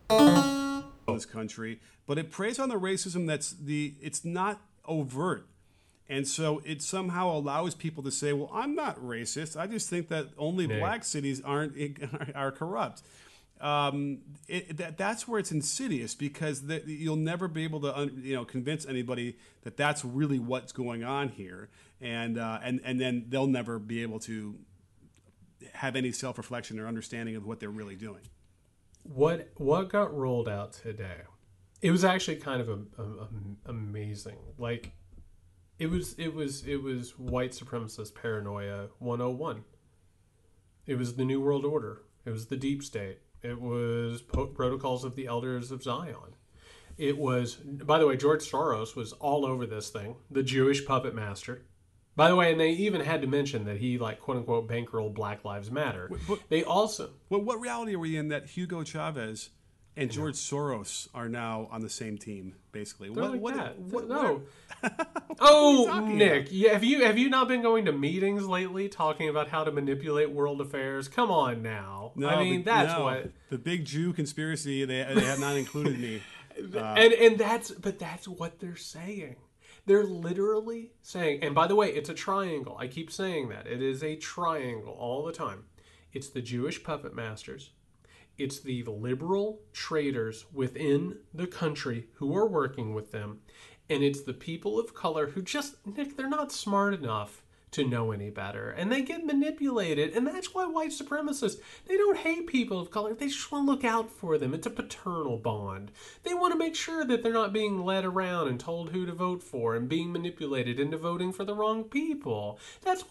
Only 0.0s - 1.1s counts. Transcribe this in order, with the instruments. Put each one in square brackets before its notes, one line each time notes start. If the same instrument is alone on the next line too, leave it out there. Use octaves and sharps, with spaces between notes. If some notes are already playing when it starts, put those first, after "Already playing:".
[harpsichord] A3
D4
F3
C#4